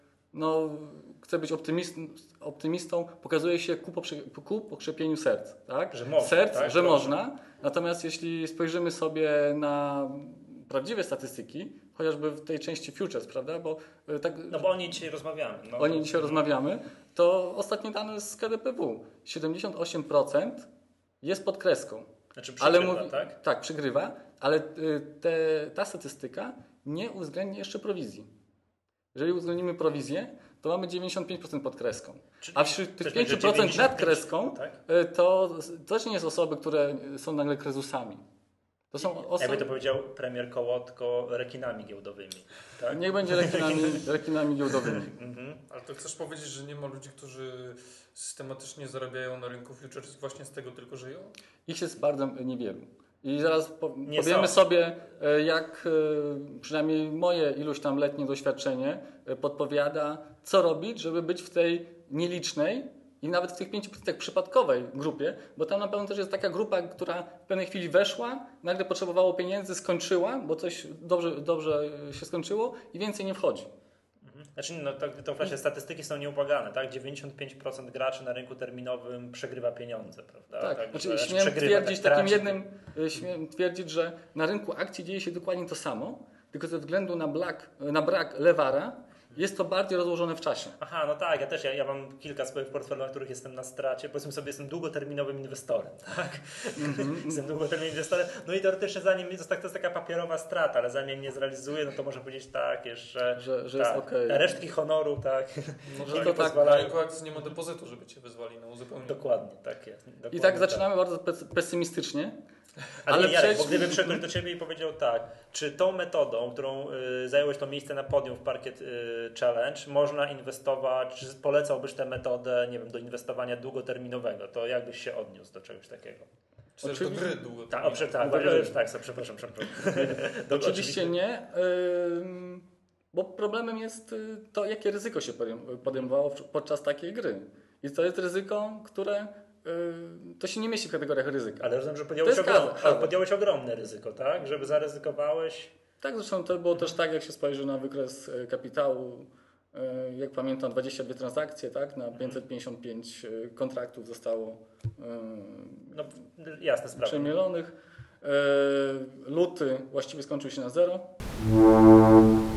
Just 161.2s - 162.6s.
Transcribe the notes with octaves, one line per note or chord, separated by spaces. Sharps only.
A2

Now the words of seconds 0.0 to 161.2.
no, chcę być optymist, optymistą, pokazuje się ku, poprze, ku pokrzepieniu serc. Tak? Że można, serc, tak? że Proszę. można. Natomiast jeśli spojrzymy sobie na prawdziwe statystyki, chociażby w tej części futures, prawda? Bo y, tak, No bo o niej dzisiaj rozmawiamy. No, o niej to- dzisiaj rozmawiamy, to ostatnie dane z KDPW. 78% jest pod kreską. Znaczy ale przegrywa, mówi, tak? tak, przegrywa, ale y, te, ta statystyka nie uwzględnia jeszcze prowizji. Jeżeli uwzględnimy prowizję, to mamy 95% pod kreską. Czyli A wśród tych coś będzie 5% nad 95, kreską tak? y, to też nie jest osoby, które są nagle krezusami. To są Jakby osoby... to powiedział premier Kołotko, rekinami giełdowymi. Tak? Niech będzie rekinami, rekinami giełdowymi. Mhm. Ale to chcesz powiedzieć, że nie ma ludzi, którzy systematycznie zarabiają na rynku futures właśnie z tego tylko żyją? Ich jest bardzo niewielu. I zaraz po, Nie powiemy są. sobie, e, jak e, przynajmniej moje iluś tam letnie doświadczenie e, podpowiada, co robić, żeby być w tej nielicznej i nawet w tych 5% przypadkowej grupie, bo tam na pewno też jest taka grupa, która w pewnej chwili weszła, nagle potrzebowało pieniędzy, skończyła, bo coś dobrze, dobrze się skończyło i więcej nie wchodzi. Znaczy, no to, to właśnie statystyki są nieubłagane, tak? 95% graczy na rynku terminowym przegrywa pieniądze, prawda? Tak, Także- znaczy, śmiem twierdzić tak, takim jednym, y, śmiem twierdzić, że na rynku akcji dzieje się dokładnie to samo, tylko ze względu na, black, na brak lewara jest to bardziej rozłożone w czasie. Aha, no tak, ja też, ja, ja mam kilka swoich portfeli, na których jestem na stracie. Powiedzmy sobie, jestem długoterminowym inwestorem, tak? Mhm, jestem długoterminowym inwestorem. No i teoretycznie zanim, to jest, tak, to jest taka papierowa strata, ale zanim nie zrealizuję, no to można powiedzieć tak, jeszcze... Że- że tak, jest te Resztki honoru, tak. Może to nie tak, rynku akcji nie ma depozytu, żeby cię wyzwali na uzupełnienie. Dokładnie, tak jest. Dokładnie I tak zaczynamy bardzo pes- pesymistycznie, Ale, Ale nie, Jarek, bo gdybym przyszedł do Ciebie i powiedział tak, czy tą metodą, którą y, zająłeś to miejsce na podium w Parkiet y, Challenge, można inwestować, czy polecałbyś tę metodę, nie wiem, do inwestowania długoterminowego, to jak byś się odniósł do czegoś takiego? Czy też do Oczywiście- gry długo. Tak, o, prze- tak, Do tak, gry. już tak, so, przepraszam, przepraszam. Do- Oczywiście nie, ym, bo problemem jest y, to, jakie ryzyko się podejm- podejmowało podczas takiej gry. I to jest ryzyko, które to się nie mieści w kategoriach ryzyka. Ale rozumiem, że podjąłeś, ogrom, podjąłeś ogromne ryzyko, tak? Żeby zaryzykowałeś. Tak, zresztą to było też tak, jak się spojrzy na wykres e, kapitału. e, Jak pamiętam, 22 transakcje, tak? Na 555 e, kontraktów zostało No jasne sprawa. przemielonych. Luty właściwie skończył się na zero.